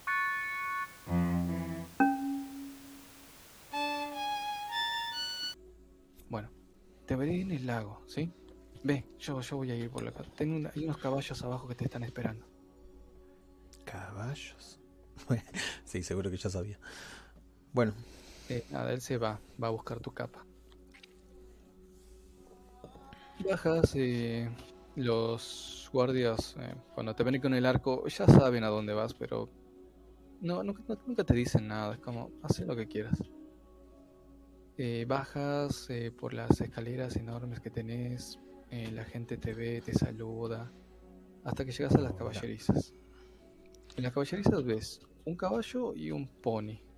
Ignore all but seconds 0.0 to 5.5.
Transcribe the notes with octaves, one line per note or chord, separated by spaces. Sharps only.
C#6 F#6 A6 C#7
F2
E3
C#4
D4 A5
G#5
A#5 A6
F#6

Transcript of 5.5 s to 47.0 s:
Bueno, te veré en el lago, ¿sí? Ve, yo, yo voy a ir por la casa. Tengo una- hay unos caballos abajo que te están esperando. Caballos. sí, seguro que ya sabía. Bueno, Eh, nada, él se va, va a buscar tu capa. Bajas, eh, los guardias, eh, cuando te ven con el arco, ya saben a dónde vas, pero no, nunca, nunca te dicen nada. Es como, haz lo que quieras. Eh, bajas eh, por las escaleras enormes que tenés, la gente te ve, te saluda, hasta que llegas a las caballerizas. En las caballerizas ves un caballo y un pony,